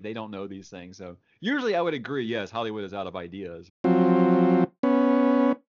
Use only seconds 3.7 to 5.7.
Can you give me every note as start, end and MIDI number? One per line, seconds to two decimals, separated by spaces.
3.84 4.64 53
3.84 4.64 54
3.84 4.64 60
4.83 5.52 59
4.83 5.52 61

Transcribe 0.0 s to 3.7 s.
They don't know these things. So usually I would agree, yes, Hollywood is out of ideas.